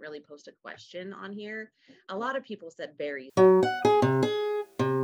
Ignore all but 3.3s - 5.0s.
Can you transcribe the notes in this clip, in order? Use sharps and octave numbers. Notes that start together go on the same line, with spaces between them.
F#3
F#5
G#4
C3
G#4
C3